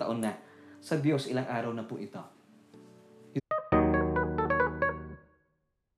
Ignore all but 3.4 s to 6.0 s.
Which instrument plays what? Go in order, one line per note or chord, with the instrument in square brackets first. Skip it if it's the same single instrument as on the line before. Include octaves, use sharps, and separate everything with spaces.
[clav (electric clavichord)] D#5
D#2 D#3 F#3 D#5
C#5
B4
A4
C#5
B4
C#5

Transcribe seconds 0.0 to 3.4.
taon na, sa Diyos ilang araw na po ito. You